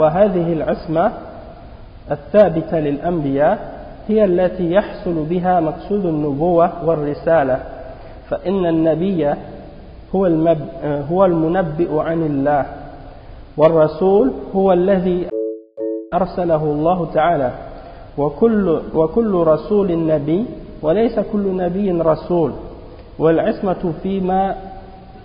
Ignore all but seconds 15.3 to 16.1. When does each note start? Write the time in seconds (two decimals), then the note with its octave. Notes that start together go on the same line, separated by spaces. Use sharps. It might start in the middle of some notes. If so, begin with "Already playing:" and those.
15.31 E4 A4 C#5
15.77 E4 A4 C#5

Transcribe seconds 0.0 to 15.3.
وهذه العصمة الثابتة للأنبياء هي التي يحصل بها مقصود النبوة والرسالة فإن النبي هو, المب... هو المنبئ عن الله والرسول هو الذي